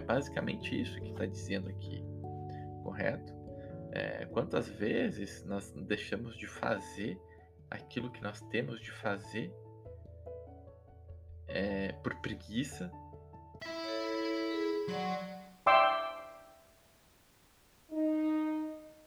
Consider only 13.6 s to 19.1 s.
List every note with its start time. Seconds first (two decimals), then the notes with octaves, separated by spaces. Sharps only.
13.62 E4 E5
13.84 A4 C#5
14.51 G#4
14.88 F#3 D5 F#5 C6
15.66 D5 E5 G5 C6 D6 E6
17.91 D#4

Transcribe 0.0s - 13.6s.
basicamente isso que está dizendo aqui, correto? É, quantas vezes nós deixamos de fazer aquilo que nós temos de fazer é, por preguiça